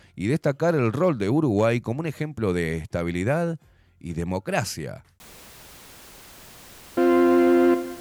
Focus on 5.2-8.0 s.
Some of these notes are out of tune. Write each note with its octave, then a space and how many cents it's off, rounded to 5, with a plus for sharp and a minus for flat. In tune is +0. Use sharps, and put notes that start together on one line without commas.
C4 +0 F4 -5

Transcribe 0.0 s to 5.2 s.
y destacar el rol de Uruguay como un ejemplo de estabilidad y democracia